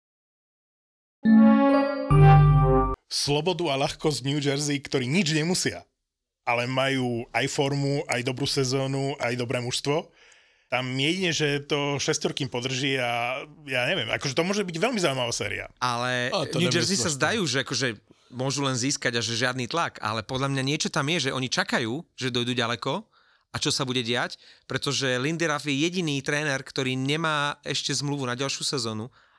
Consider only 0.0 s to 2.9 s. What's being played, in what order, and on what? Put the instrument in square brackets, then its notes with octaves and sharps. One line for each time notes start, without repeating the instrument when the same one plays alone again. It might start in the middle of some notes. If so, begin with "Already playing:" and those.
[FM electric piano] A3 [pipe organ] C#4
[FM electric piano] C5 D5
[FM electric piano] G1 D3 D6 [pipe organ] G4
[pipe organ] C3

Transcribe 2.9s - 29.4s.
slobodu a ľahkosť New Jersey, ktorí nič nemusia, ale majú aj formu, aj dobrú sezónu, aj dobré mužstvo, tam jedine, že to šestorkým podrží a ja neviem, akože to môže byť veľmi zaujímavá séria. Ale A to New Jersey sa zdajú, že akože môžu len získať a že žiadny tlak, ale podľa mňa niečo tam je, že oni čakajú, že dojdu ďaleko a čo sa bude diať, pretože Linderaf je jediný tréner, ktorý nemá ešte zmluvu na ďalšiu sezónu.